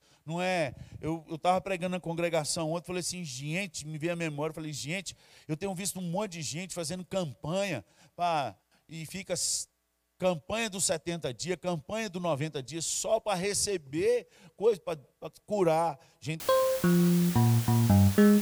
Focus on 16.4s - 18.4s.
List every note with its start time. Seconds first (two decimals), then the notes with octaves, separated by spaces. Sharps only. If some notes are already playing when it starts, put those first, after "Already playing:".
16.49 C5
16.84 F3
17.36 A#2
17.68 A#2
17.90 G2
18.18 G#3